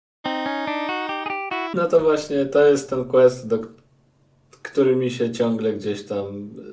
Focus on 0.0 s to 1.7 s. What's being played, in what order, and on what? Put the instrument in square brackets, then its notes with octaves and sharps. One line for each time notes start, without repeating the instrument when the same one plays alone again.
[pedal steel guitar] C4 [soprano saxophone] D#4
[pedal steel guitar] C#4
D4
F#4
G4
G#4
G4
[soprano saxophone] E4 [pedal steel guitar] F#4